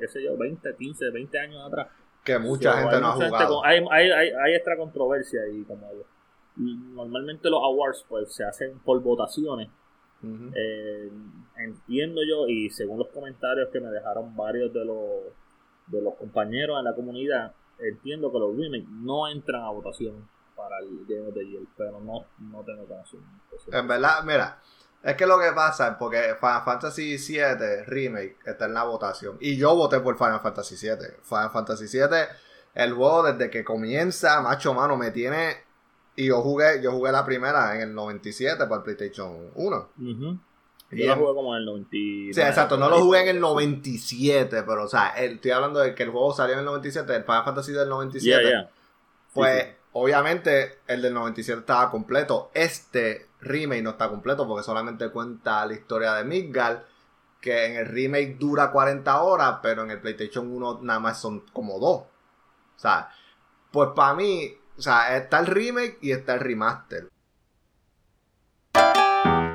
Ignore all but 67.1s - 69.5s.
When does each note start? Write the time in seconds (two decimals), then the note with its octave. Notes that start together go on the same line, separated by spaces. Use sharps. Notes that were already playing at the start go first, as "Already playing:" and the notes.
68.75 E4 D5 E5 F5 G5
68.95 G4 G#5
69.25 E2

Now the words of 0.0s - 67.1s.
qué sé yo, 20, 15, 20 años atrás. Que mucha gente no ha jugado. hay, hay, hay, hay, extra controversia y como normalmente los awards pues se hacen por votaciones eh, entiendo yo, y según los comentarios que me dejaron varios de los, de los compañeros en la comunidad, entiendo que los remakes no entran a votación para el Game of the Year, pero no, no tengo conocimiento. En verdad, mira, es que lo que pasa es porque Final Fantasy VII Remake está en la votación. Y yo voté por Final Fantasy VII. Final Fantasy VII, el juego desde que comienza, macho mano, me tiene y yo jugué, yo jugué la primera en el 97 para el PlayStation 1. Yo la jugué como en el 97. Sí, exacto, no lo jugué en el 97, pero o sea, estoy hablando de que el juego salió en el 97, el Final Fantasy del 97. Pues obviamente el del 97 estaba completo. Este remake no está completo porque solamente cuenta la historia de Midgar. Que en el remake dura 40 horas, pero en el PlayStation 1 nada más son como dos. O sea, pues para mí o sea, está el remake y está el remaster.